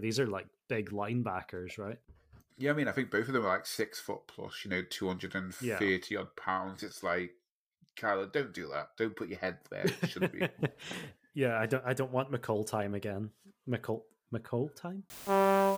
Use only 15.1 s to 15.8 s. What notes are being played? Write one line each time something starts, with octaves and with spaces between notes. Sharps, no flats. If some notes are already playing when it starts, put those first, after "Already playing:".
G3